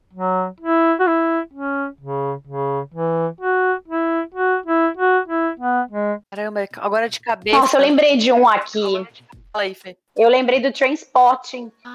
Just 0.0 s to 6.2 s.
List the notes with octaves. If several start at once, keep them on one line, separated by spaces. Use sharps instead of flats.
F#3
E4
F#4
E4
C#4
C#3
C#3
E3
F#4
E4
F#4
E4
F#4
E4
B3
G#3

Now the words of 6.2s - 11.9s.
Caramba, agora de cabeça. Nossa, eu lembrei de um aqui. Fala aí, Fê. Eu lembrei do Trainspotting.